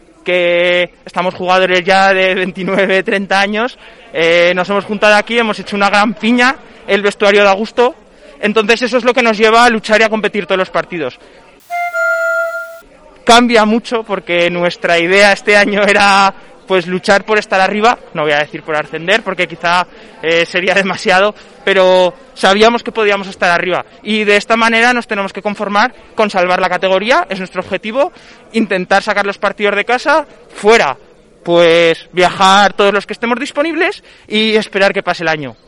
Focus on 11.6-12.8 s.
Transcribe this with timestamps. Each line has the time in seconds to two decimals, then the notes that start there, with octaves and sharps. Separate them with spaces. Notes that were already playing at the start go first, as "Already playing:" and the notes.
11.70 F5
11.93 E5 F6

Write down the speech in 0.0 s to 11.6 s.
que estamos jugadores ya de 29, 30 años. Eh, nos hemos juntado aquí, hemos hecho una gran piña el vestuario da gusto. Entonces eso es lo que nos lleva a luchar y a competir todos los partidos.